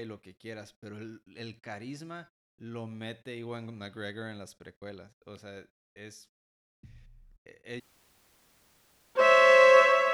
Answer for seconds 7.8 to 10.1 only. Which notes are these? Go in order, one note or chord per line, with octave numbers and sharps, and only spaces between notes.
C5 C#5 E5